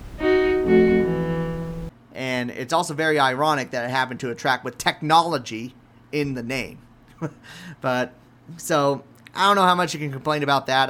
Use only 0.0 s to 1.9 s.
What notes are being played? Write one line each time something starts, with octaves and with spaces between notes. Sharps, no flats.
D#4 F#4
F2 A3 F#4
E3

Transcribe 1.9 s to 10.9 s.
And it's also very ironic that it happened to a track with technology in the name. but so I don't know how much you can complain about that.